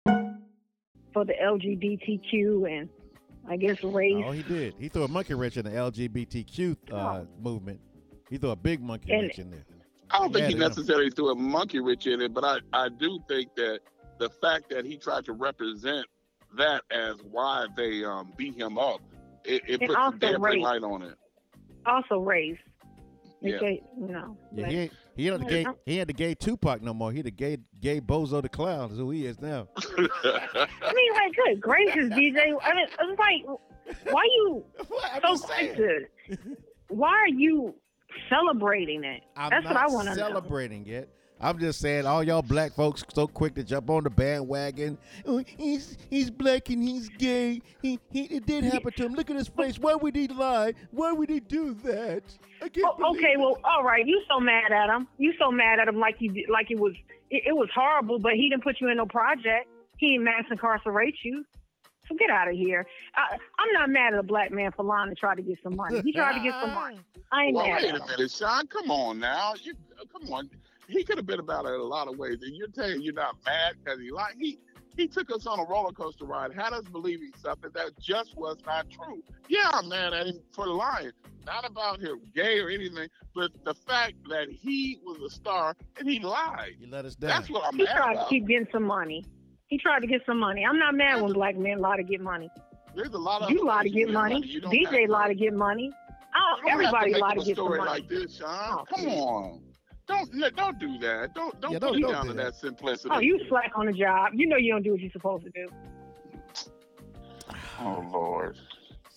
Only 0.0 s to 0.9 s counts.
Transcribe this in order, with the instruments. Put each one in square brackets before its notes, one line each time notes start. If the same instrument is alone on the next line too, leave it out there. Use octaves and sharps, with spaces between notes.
[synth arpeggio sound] G#3 A#3 F#5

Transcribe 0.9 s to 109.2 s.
for the LGBTQ and I guess race. Oh, he did. He threw a monkey wrench in the LGBTQ uh, movement. He threw a big monkey And- wrench in there. I don't think Yeah, he necessarily threw a monkey wrench in it, but I, I do think that the fact that he tried to represent that as why they um, beat him up, it, it And puts also a dampening race. light on it. Also race. Yeah. Okay, you know. Yeah, like- he ain't, he ain't the gay he ain't the gay Tupac no more. He the gay gay Bozo the Clown is who he is now. I mean, like, good gracious, DJ. I mean, it's like, why you I'm so just saying. quick? Why are you celebrating it? I'm That's what I want to know. celebrating it. I'm just saying, all y'all black folks so quick to jump on the bandwagon. Oh, he's he's black and he's gay. He, he it did happen to him. Look at his face. Why would he lie? Why would he do that? I can't Oh, okay, it. well, all right. You so mad at him. You so mad at him like you like it was it, it was horrible, but he didn't put you in no project. He didn't mass incarcerate you. So get out of here. I, I'm not mad at a black man for lying to try to get some money. He tried to get some money. I ain't Well, mad wait at a him. minute, Sean. Come on now. You, uh, come on. He could have been about it in a lot of ways. And you're saying you're not mad because he lied. He he took us on a roller coaster ride, had us believing something that just was not true. Yeah, I'm mad at him for lying. Not about him gay or anything, but the fact that he was a star and he lied. You let us down. That's what I'm mad at. He mad tried to keep getting some money. He tried to get some money. I'm not mad when black men lie to get money. There's a lot of You lie to get make money. You don't DJ have lie to get money. Oh, everybody have to lie to get money. Oh, like this, Sean. Oh, Come please. on. Don't no, don't do that. Don't don't Yeah, put don't- me don't down do to that. that simplicity. Oh, you slack on the job. You know you don't do what you're supposed to do. Oh Lord.